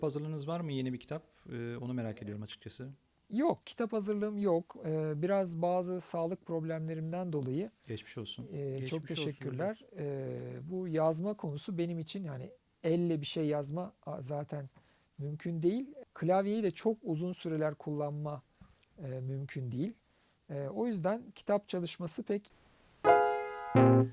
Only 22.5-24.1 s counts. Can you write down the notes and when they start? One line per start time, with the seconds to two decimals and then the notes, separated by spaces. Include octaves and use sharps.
23.04 G#4 B4 F5
23.75 A#2 C4 G4